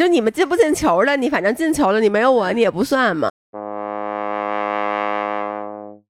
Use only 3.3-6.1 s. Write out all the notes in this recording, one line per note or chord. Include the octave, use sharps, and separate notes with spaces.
G#2